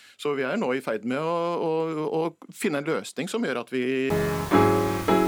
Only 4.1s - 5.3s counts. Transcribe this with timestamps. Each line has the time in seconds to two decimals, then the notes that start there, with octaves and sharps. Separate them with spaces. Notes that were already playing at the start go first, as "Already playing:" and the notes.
Already playing: F#2 C#3 E3 G#3
4.51 G#2 F#3 C#4 E4 G#4
5.08 F#3 C#4 E4 G#4